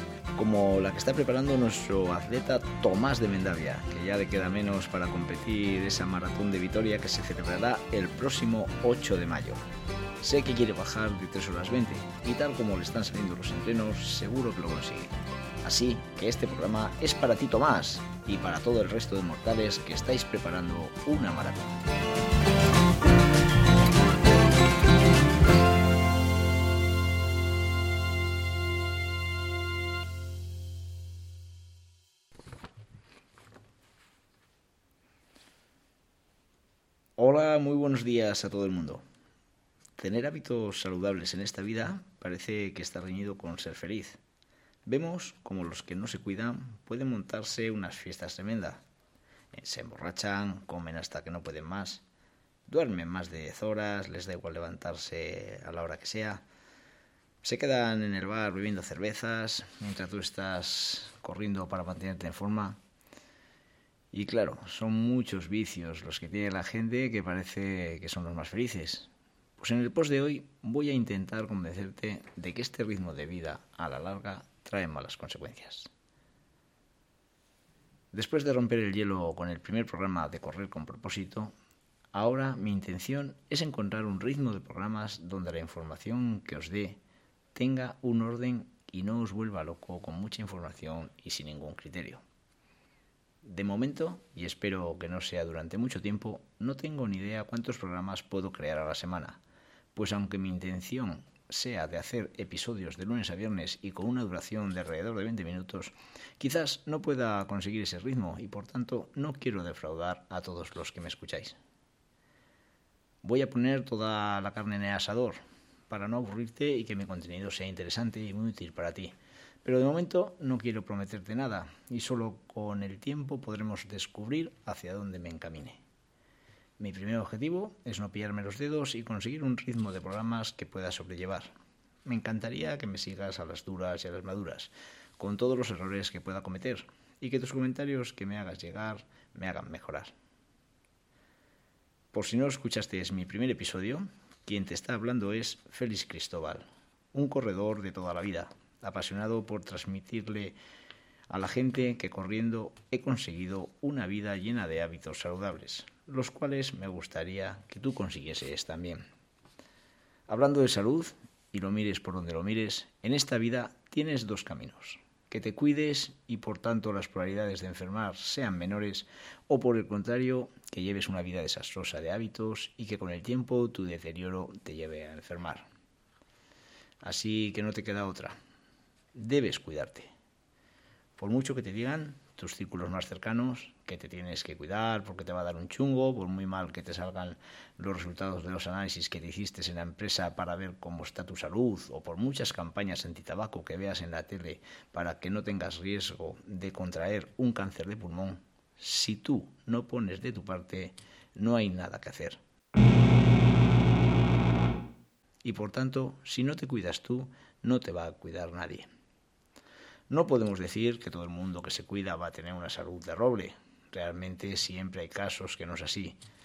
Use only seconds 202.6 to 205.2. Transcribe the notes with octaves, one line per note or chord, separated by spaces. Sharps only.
A#1 B2 G#3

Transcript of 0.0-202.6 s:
como la que está preparando nuestro atleta Tomás de Mendavia, que ya le queda menos para competir esa maratón de Vitoria que se celebrará el próximo 8 de mayo. Sé que quiere bajar de 3 horas 20 y tal como le están saliendo los entrenos, seguro que lo consigue. Así que este programa es para ti Tomás y para todo el resto de mortales que estáis preparando una maratón. Hola, muy buenos días a todo el mundo. Tener hábitos saludables en esta vida parece que está reñido con ser feliz. Vemos como los que no se cuidan pueden montarse unas fiestas tremendas. Eh, se emborrachan, comen hasta que no pueden más, duermen más de 10 horas, les da igual levantarse a la hora que sea. Se quedan en el bar bebiendo cervezas mientras tú estás corriendo para mantenerte en forma. Y claro, son muchos vicios los que tiene la gente que parece que son los más felices. Pues en el post de hoy voy a intentar convencerte de que este ritmo de vida a la larga trae malas consecuencias. Después de romper el hielo con el primer programa de Correr con propósito, ahora mi intención es encontrar un ritmo de programas donde la información que os dé tenga un orden y no os vuelva loco con mucha información y sin ningún criterio. De momento, y espero que no sea durante mucho tiempo, no tengo ni idea cuántos programas puedo crear a la semana, pues aunque mi intención sea de hacer episodios de lunes a viernes y con una duración de alrededor de 20 minutos, quizás no pueda conseguir ese ritmo y por tanto no quiero defraudar a todos los que me escucháis. Voy a poner toda la carne en el asador para no aburrirte y que mi contenido sea interesante y muy útil para ti. Pero de momento no quiero prometerte nada y solo con el tiempo podremos descubrir hacia dónde me encamine. Mi primer objetivo es no pillarme los dedos y conseguir un ritmo de programas que pueda sobrellevar. Me encantaría que me sigas a las duras y a las maduras, con todos los errores que pueda cometer, y que tus comentarios que me hagas llegar me hagan mejorar. Por si no escuchaste es mi primer episodio, quien te está hablando es Félix Cristóbal, un corredor de toda la vida, apasionado por transmitirle a la gente que corriendo he conseguido una vida llena de hábitos saludables, los cuales me gustaría que tú consiguieses también. Hablando de salud, y lo mires por donde lo mires, en esta vida tienes dos caminos. Que te cuides y por tanto las probabilidades de enfermar sean menores, o por el contrario, que lleves una vida desastrosa de hábitos y que con el tiempo tu deterioro te lleve a enfermar. Así que no te queda otra. Debes cuidarte. Por mucho que te digan, tus círculos más cercanos, que te tienes que cuidar porque te va a dar un chungo, por muy mal que te salgan los resultados de los análisis que te hiciste en la empresa para ver cómo está tu salud, o por muchas campañas antitabaco que veas en la tele para que no tengas riesgo de contraer un cáncer de pulmón, si tú no pones de tu parte, no hay nada que hacer.